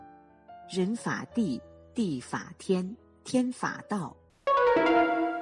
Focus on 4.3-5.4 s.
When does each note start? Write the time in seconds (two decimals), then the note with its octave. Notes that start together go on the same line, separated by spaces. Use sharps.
4.47 C#5
4.57 B4
4.67 A#4
4.76 E4
4.86 F5